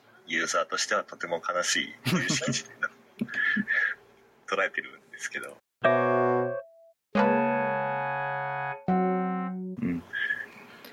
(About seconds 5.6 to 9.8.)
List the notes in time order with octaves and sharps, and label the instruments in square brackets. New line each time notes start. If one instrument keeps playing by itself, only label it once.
[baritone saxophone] B2 [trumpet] F#4 [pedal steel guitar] C5 C#5 D6 [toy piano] E5
[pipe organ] C#3 F#5 G#5 [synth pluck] G#3 A#3 B4 [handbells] C#5 A5
[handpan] F#3 [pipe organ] C4 [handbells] F#5